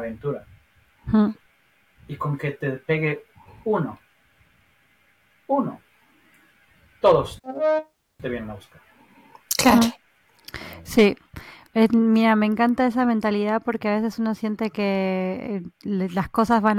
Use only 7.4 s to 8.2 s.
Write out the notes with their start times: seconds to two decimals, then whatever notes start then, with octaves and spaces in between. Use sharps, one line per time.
7.46 C4
7.52 C#3
7.58 D#4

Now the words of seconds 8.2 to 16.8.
te vienen a buscar. Claro. Mira, me encanta esa mentalidad porque a veces uno siente que eh, las cosas van